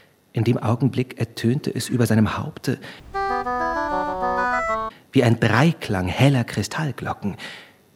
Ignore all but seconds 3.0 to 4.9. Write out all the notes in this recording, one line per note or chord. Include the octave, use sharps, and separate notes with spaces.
G4
B3
B3
E4
D4
F#3
F#3
B3
B4
E5
A3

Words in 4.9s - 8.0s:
wie ein Dreiklang heller Kristallglocken.